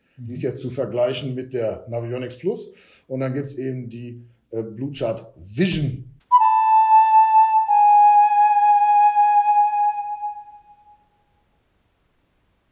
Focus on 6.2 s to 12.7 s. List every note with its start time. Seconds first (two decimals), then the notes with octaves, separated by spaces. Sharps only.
6.32 B5
6.40 A5
7.68 G#5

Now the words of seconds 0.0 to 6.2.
Die ist jetzt zu vergleichen mit der Navionics Plus. Und dann gibt es eben die äh, Blue Chart Vision